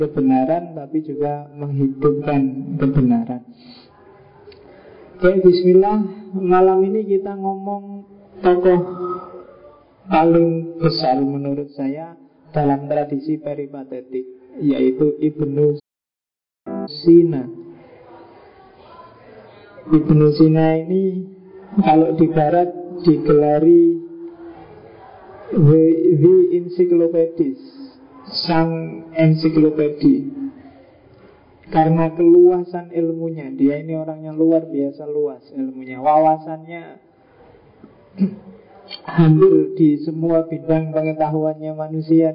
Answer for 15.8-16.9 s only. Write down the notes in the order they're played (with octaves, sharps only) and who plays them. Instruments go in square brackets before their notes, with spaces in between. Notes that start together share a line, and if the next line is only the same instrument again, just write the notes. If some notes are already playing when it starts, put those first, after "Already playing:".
[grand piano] G3 B3 E4